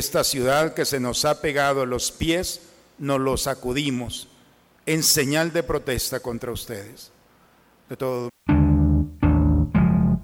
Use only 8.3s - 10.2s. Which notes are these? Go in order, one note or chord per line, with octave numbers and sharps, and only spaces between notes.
D#2 D3 G#3 D4
A1 D#2 D4
F#1 F3 G#3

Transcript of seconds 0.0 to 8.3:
esta ciudad que se nos ha pegado a los pies, nos lo sacudimos en señal de protesta contra ustedes. De todos